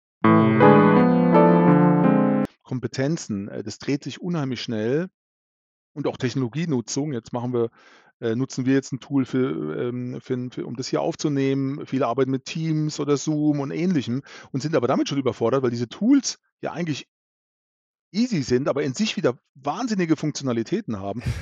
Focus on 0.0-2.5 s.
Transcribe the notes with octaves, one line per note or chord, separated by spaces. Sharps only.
A2 E3
C3
C3
D3 G#3 D4 G#4 B4
E3
F3 B3
E4 A4 D5
D3
G#3 C4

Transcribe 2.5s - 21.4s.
Kompetenzen, äh, das dreht sich unheimlich schnell und auch Technologienutzung. Jetzt machen wir äh, nutzen wir jetzt 'n Tool für, ähm für für um das hier aufzunehmen. Viele arbeiten mit Teams oder Zoom und Ähnlichem und sind aber damit schon überfordert, weil diese Tools ja eigentlich easy sind, aber in sich wieder wahnsinnige Funktionalitäten haben.